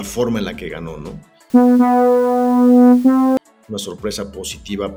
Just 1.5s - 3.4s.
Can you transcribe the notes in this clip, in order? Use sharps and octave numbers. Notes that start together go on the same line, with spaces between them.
B3
B3
C4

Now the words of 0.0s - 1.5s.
forma en la que ganó, ¿no?